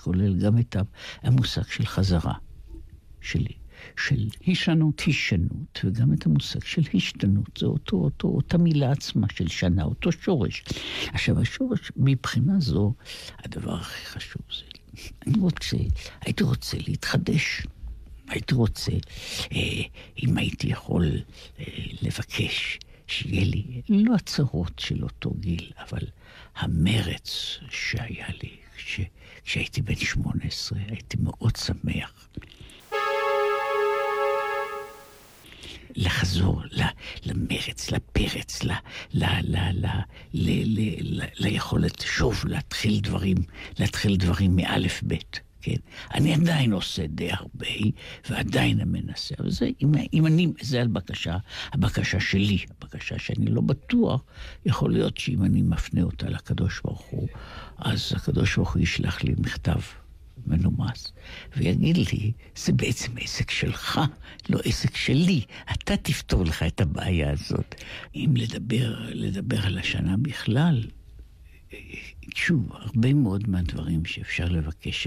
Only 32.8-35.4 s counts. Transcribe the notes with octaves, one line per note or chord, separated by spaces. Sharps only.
G#4 A4 C#5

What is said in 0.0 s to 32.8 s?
כולל גם את המושג של חזרה, של, של הישנות. הישנות, וגם את המושג של השתנות. זה אותו, אותו, אותה מילה עצמה של שנה, אותו שורש. עכשיו, השורש, מבחינה זו, הדבר הכי חשוב זה, אני רוצה, הייתי רוצה להתחדש. הייתי רוצה, אה, אם הייתי יכול אה, לבקש, שיהיה לי לא הצהרות של אותו גיל, אבל המרץ שהיה לי כש, כשהייתי בן 18, הייתי מאוד שמח